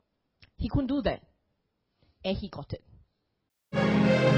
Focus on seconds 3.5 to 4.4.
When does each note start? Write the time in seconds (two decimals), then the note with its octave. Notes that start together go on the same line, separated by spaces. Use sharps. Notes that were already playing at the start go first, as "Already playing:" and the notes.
3.71 F2 C3 D#3 G#3 C#5
4.00 C5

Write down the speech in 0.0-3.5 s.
he couldn't do that. And he got it.